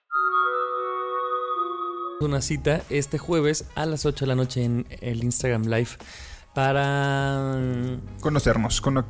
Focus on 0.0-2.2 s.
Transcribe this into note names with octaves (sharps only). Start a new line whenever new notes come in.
D#6 F6
F#4
C#6 D#6
B4
D6 E6
E6
F#4 C#6 D#6
B4
F#4
F4
F4
C#5